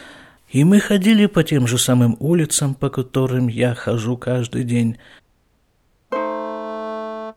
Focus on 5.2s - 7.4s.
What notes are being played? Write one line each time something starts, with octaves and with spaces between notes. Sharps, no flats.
A3 D#4 C5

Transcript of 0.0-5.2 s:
И мы ходили по тем же самым улицам, по которым я хожу каждый день,